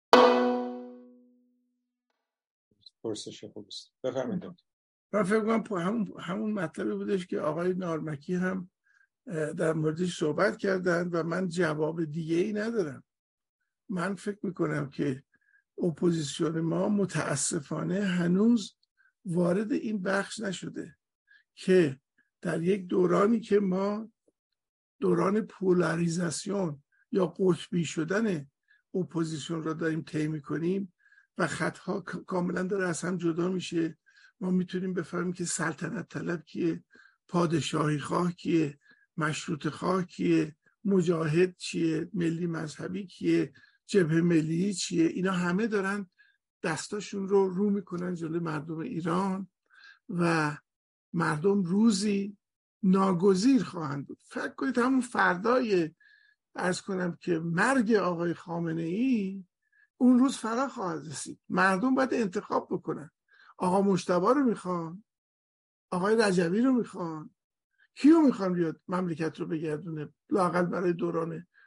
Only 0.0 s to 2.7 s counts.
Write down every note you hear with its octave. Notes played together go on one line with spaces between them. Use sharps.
B3 F#4